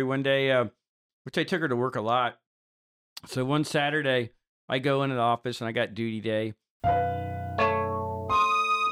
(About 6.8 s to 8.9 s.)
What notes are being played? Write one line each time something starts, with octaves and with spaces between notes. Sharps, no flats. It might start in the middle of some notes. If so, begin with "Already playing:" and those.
F#2 B2 D#3 B4 F5
A3 C#5
C6 D#6